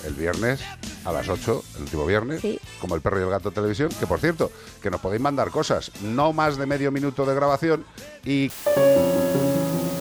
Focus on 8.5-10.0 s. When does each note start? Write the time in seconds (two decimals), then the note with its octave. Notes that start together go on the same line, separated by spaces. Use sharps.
8.66 D5
8.76 C#3 C#5
8.96 F2
9.15 F2
9.34 C#3
9.54 E3
9.73 F2